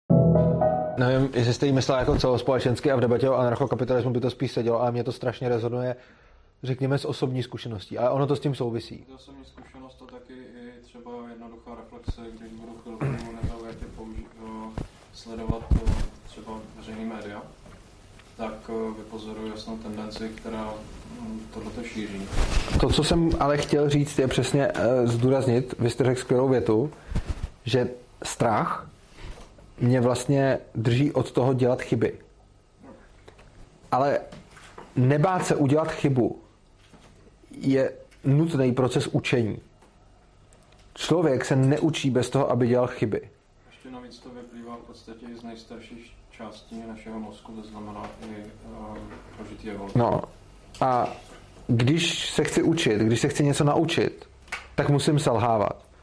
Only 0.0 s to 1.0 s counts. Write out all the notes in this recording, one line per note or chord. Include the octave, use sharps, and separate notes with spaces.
E1 E2 B2 C#5 E5
B4 D#5
D#5 F#5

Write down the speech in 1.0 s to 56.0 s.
nevím, jestli jste jí myslel jako celospolečensky a v debatě o anarchokapitalismu by to spíš sedělo, ale mě to strašně rezonuje, řekněme, z osobní zkušeností. Ale ono to s tím souvisí. Z osobní zkušenost to taky i třeba jednoduchá reflexe, když budu chvilku nezaujatě použi- sledovat eh, třeba veřejný média, tak eh, vypozoruji jasnou tendenci, která hm, tohleto šíří. To, co jsem ale chtěl říct, je přesně uh, zdůraznit, vy jste řekl skvělou větu, že strach mě vlastně drží od toho dělat chyby. Ale nebát se udělat chybu je nutný proces učení. Člověk se neučí bez toho, aby dělal chyby. Ještě navíc to vyplývá v podstatě z nejstarších částí našeho mozku, to znamená i uh, prožitý evoluce. No a když se chci učit, když se chci něco naučit, tak musím selhávat.